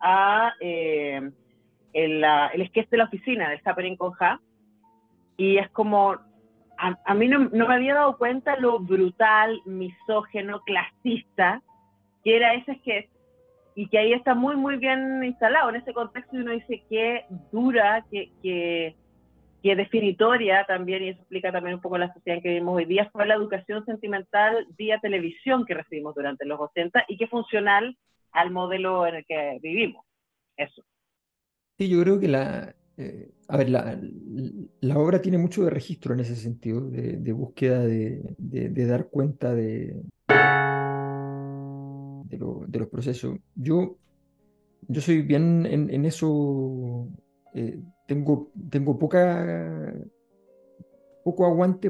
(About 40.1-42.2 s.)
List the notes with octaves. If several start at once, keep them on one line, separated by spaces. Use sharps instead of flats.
C#3 A4 F#5